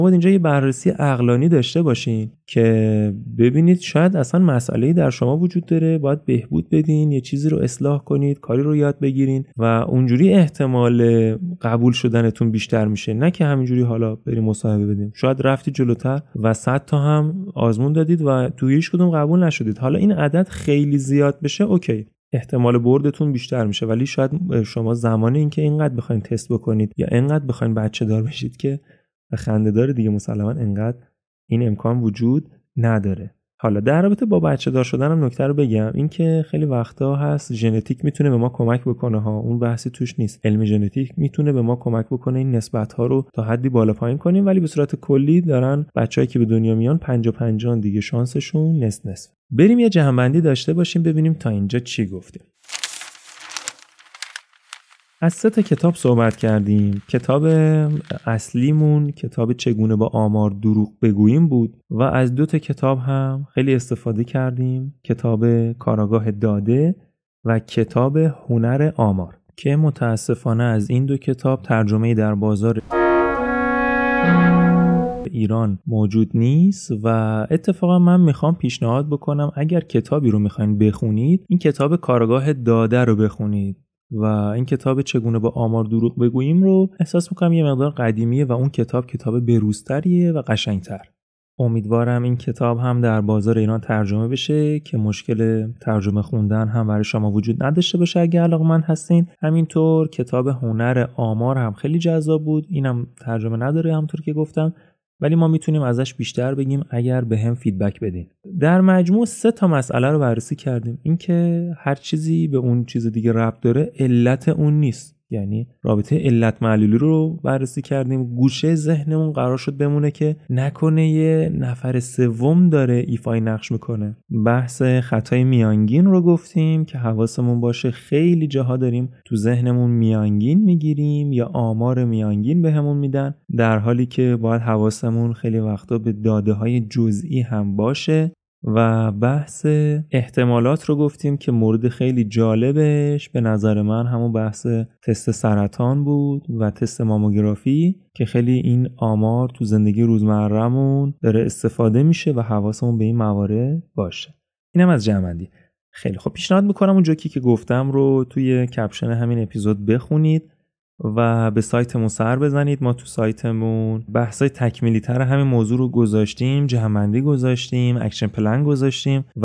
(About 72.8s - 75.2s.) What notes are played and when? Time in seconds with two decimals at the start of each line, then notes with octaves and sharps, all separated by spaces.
72.91 C#4 F4 A#4 D#5
73.36 B3 C#4
74.23 F3 A#4 C#5